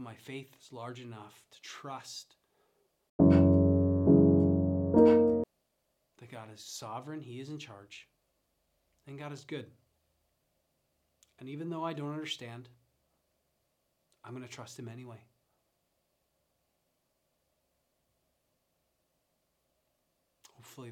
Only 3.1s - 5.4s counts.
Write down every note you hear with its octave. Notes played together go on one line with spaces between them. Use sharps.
F#2 C#3 E3 G#3
F#2 C#3 E3 G#3
A#3 D#4 A#4